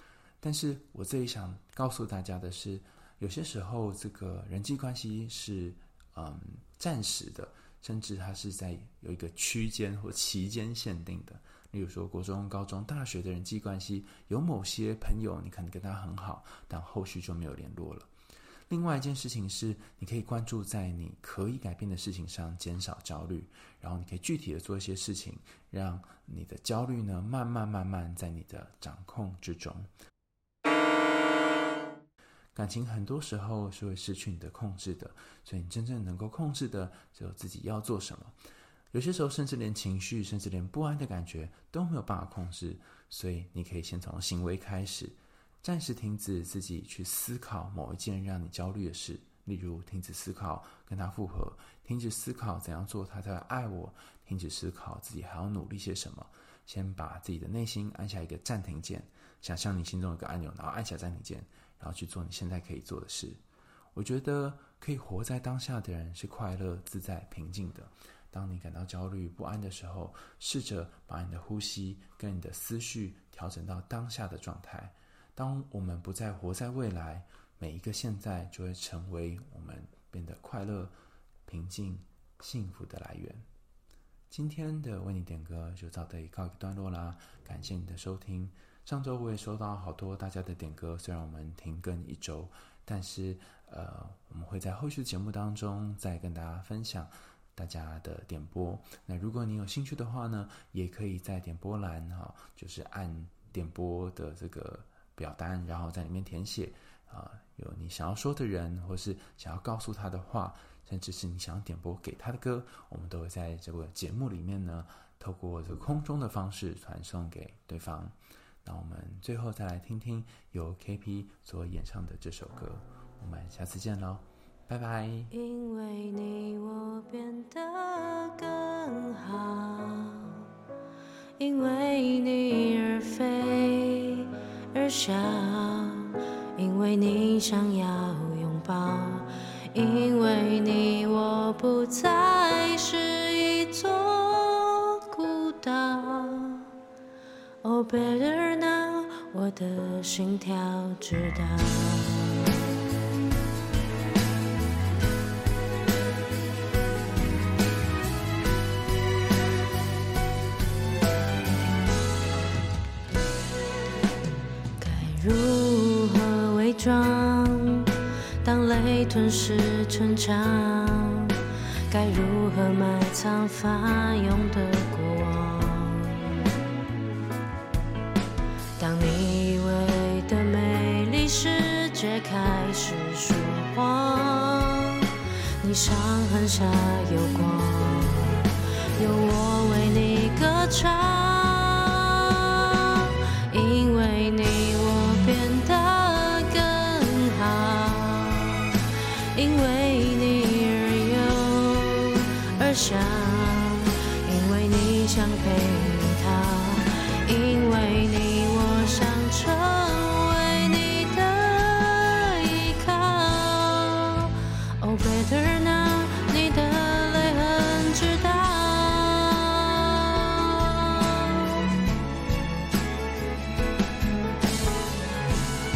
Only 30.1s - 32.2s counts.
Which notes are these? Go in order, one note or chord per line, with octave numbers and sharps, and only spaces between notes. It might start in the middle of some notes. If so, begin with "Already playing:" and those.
D3 E3 A#3 D#4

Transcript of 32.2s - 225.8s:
感情很多时候是会失去你的控制的，所以你真正能够控制的只有自己要做什么。有些时候，甚至连情绪，甚至连不安的感觉都没有办法控制，所以你可以先从行为开始，暂时停止自己去思考某一件让你焦虑的事，例如停止思考跟他复合，停止思考怎样做他才会爱我，停止思考自己还要努力些什么，先把自己的内心按下一个暂停键，想象你心中有个按钮，然后按下暂停键，然后去做你现在可以做的事。我觉得可以活在当下的人是快乐、自在、平静的。当你感到焦虑不安的时候，试着把你的呼吸跟你的思绪调整到当下的状态。当我们不再活在未来，每一个现在就会成为我们变得快乐、平静、幸福的来源。今天的为你点歌就到这里告一段落啦，感谢你的收听。上周我也收到好多大家的点歌，虽然我们停更一周，但是呃，我们会在后续的节目当中再跟大家分享。大家的点播，那如果你有兴趣的话呢，也可以在点播栏哈，就是按点播的这个表单，然后在里面填写啊，有你想要说的人，或是想要告诉他的话，甚至是你想要点播给他的歌，我们都会在这个节目里面呢，透过这个空中的方式传送给对方。那我们最后再来听听由 KP 所演唱的这首歌，我们下次见喽。拜拜。因为你，我变得更好，因为你而飞而笑，因为你想要拥抱，因为你，我不再是一座孤岛。Oh better now，我的心跳知道。装？当泪吞噬成长，该如何埋藏翻涌的过往？当你以为的美丽世界开始说谎，你伤痕下有光，有我为你歌唱。因为你而忧而伤，因为你想陪。